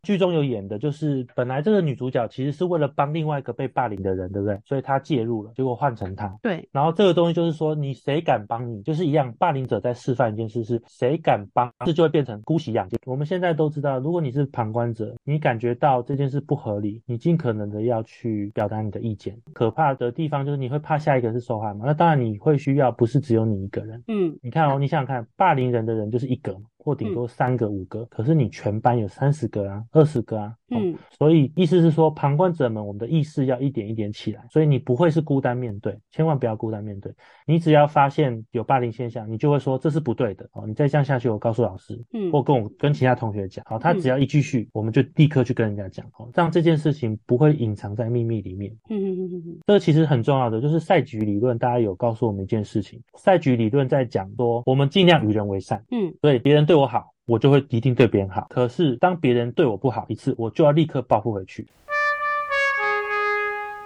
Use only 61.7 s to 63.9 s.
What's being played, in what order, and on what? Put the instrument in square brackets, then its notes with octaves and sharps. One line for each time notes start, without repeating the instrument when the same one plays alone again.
[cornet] D5
D5
C#5
G#4
G#4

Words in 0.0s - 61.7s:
剧中有演的就是，本来这个女主角其实是为了帮另外一个被霸凌的人，对不对？所以她介入了，结果换成她。对。然后这个东西就是说，你谁敢帮你，就是一样，霸凌者在示范一件事：是谁敢帮，这就会变成姑息养奸。我们现在都知道，如果你是旁观者，你感觉到这件事不合理，你尽可能的要去表达你的意见。可怕的地方就是你会怕下一个是受害嘛？那当然你会需要，不是只有你一个人。嗯。你看哦，你想想看，霸凌人的人就是一个嘛。或顶多三个、五个，可是你全班有三十个啊，二十个啊。嗯，所以意思是说，旁观者们，我们的意识要一点一点起来，所以你不会是孤单面对，千万不要孤单面对。你只要发现有霸凌现象，你就会说这是不对的哦。你再这样下去，我告诉老师，嗯，或跟我跟其他同学讲，好，他只要一继续，我们就立刻去跟人家讲，哦，让这件事情不会隐藏在秘密里面。嗯嗯嗯嗯，这个其实很重要的，就是赛局理论，大家有告诉我们一件事情，赛局理论在讲说，我们尽量与人为善，嗯，对，别人对我好。我就会一定对别人好，可是当别人对我不好一次，我就要立刻报复回去。